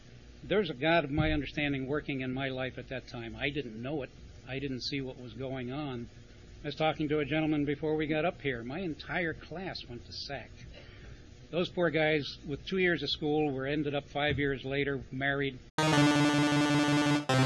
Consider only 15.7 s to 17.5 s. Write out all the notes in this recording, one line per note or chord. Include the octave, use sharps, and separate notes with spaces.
D#3 D#4
D3 D4
C3 C4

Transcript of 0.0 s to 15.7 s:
There's a God of my understanding working in my life at that time. I didn't know it. I didn't see what was going on. I was talking to a gentleman before we got up here. My entire class went to SAC. Those poor guys, with two years of school, were ended up five years later married